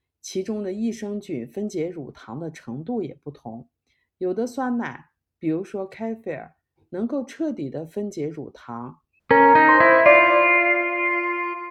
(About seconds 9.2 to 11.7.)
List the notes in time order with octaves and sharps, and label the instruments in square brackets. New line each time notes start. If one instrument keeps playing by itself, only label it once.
[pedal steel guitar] C#4 [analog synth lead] A#4
[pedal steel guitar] D#4
[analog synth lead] C5
[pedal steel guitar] E4
[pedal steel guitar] F4 [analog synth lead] D5